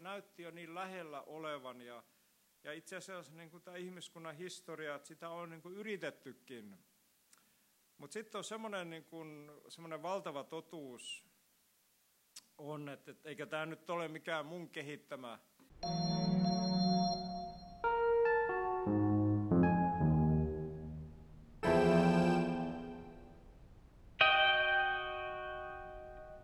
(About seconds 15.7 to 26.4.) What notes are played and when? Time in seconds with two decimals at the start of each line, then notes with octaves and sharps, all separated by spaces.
15.83 E3 F#3 A3 F5
16.44 F5
17.84 A#4
18.25 A5
18.49 F#4
18.87 G#2
19.51 F2
19.63 G#5
20.01 D#2
21.63 E2 F3 E4 A4 G5 E7
24.21 F#4 D#5 G5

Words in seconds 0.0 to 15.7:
näytti jo niin lähellä olevan ja, ja itse asiassa niin kuin tämä ihmiskunnan historia, että sitä on niin kuin yritettykin mutta sitten on semmoinen niin kun, semmoinen valtava totuus, on, että, että eikä tämä nyt ole mikään mun kehittämä,